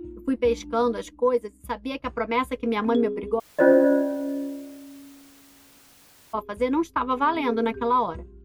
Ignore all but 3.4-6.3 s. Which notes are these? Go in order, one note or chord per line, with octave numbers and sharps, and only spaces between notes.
C#4 F4 C5 D5 D#5